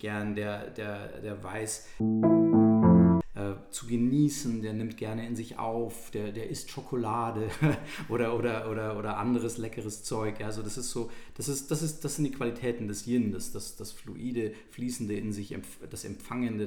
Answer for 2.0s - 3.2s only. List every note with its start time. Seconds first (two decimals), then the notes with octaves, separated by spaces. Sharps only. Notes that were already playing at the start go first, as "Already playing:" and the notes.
Already playing: A2
2.22 E3 E4
2.53 A2
2.82 F2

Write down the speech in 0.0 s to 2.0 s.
gern, der, der, der weiß,